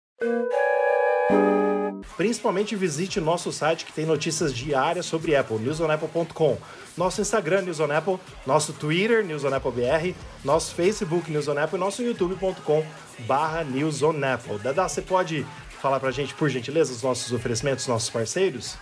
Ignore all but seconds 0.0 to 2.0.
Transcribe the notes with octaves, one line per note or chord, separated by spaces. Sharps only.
A#3 A#4 B4
C#5 D5 G5 G#5
G3 D4 G4 G#4